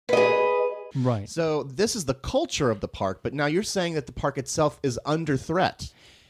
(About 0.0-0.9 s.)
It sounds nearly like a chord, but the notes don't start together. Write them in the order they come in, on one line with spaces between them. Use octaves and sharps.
B4 D#5 G#4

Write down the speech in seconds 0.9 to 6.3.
Right. So this is the culture of the park, but now you're saying that the park itself is under threat